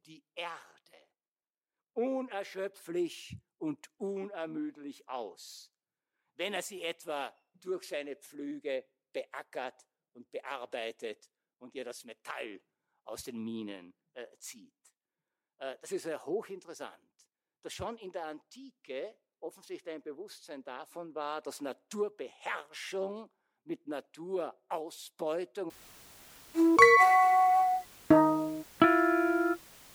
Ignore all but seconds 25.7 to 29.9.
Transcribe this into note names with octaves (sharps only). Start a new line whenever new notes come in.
E4
A#4 C#6 B6
F#5
D#4
E4 F4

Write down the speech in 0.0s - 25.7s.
die Erde, unerschöpflich und unermüdlich aus, wenn er sie etwa durch seine Pflüge beackert und bearbeitet und ihr das Metall aus den Minen äh, zieht. Äh, das ist sehr hochinteressant, dass schon in der Antike offensichtlich ein Bewusstsein davon war, dass Naturbeherrschung mit Naturausbeutung